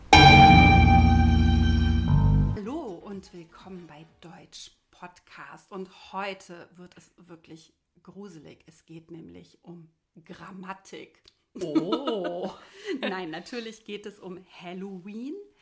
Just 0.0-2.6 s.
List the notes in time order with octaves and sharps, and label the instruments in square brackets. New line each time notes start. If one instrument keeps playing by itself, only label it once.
[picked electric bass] F#1 D#2 D3 [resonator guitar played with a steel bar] G5
[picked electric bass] A#1 E2
G1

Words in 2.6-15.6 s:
Hallo und willkommen bei Deutsch Podcast. Und heute wird es wirklich gruselig. Es geht nämlich um Grammatik. Oh. Nein, natürlich geht es um Halloween,